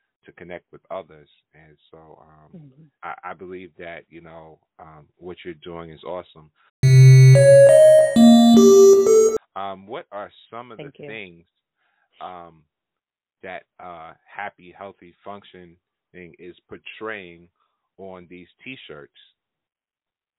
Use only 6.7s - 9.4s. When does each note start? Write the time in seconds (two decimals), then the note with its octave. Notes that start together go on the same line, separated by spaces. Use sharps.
6.83 C3
7.35 C#5
7.69 D#5
8.16 A#3
8.57 G4
9.07 A4